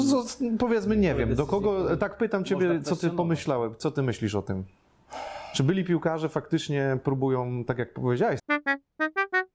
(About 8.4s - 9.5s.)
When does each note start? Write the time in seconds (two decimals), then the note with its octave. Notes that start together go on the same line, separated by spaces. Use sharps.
8.50 D4
8.67 C#4
9.00 D#4
9.17 G4
9.34 F#4